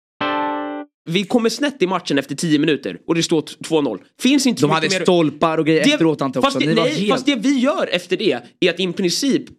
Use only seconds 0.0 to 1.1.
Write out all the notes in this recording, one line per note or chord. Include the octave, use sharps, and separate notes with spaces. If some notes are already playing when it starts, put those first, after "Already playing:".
D4 G4 A4 C5